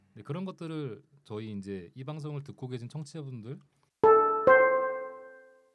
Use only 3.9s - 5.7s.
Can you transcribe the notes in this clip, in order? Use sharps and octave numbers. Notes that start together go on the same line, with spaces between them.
A4
C5